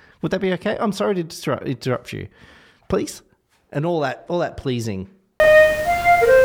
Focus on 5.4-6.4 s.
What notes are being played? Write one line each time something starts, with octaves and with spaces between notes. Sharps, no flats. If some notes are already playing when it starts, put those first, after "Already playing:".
Already playing: D#5
F5
A#4
C5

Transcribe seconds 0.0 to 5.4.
would that be okay? I'm sorry to disrupt, interrupt you, please." And all that all that pleasing,